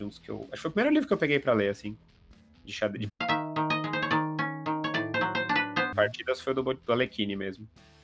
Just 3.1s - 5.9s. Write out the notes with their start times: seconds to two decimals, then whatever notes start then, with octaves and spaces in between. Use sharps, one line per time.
3.20 F5
3.28 D#3 E5
3.56 D#3
3.70 D#5
3.84 G#3
3.93 C5
4.02 C#5
4.11 D#3 D5
4.39 C#4
4.66 D#3
4.84 C#5
4.94 A2 D5
5.14 C5
5.21 F#3
5.35 C5
5.49 D4
5.55 B4
5.76 B3 C5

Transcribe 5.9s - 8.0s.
partidas, foi do, do mesmo.